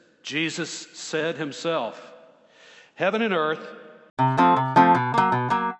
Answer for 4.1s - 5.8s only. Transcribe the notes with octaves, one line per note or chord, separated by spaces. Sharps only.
C3
F3 A3 C4
C3
F3 A3 C4
B2
F#3 A#3
B2
F#3 A#3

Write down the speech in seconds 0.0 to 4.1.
Jesus said himself, Heaven and earth